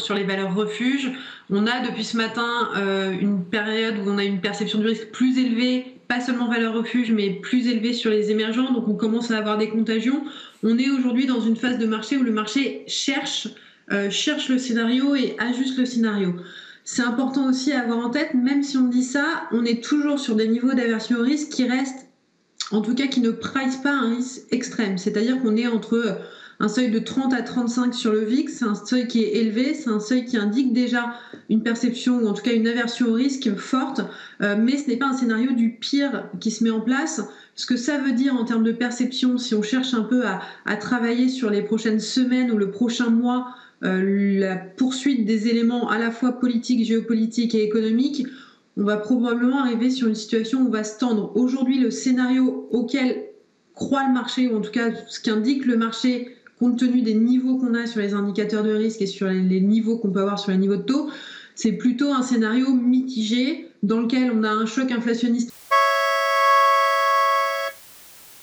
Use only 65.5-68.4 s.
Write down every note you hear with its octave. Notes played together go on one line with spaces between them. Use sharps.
C#5 E5 C#6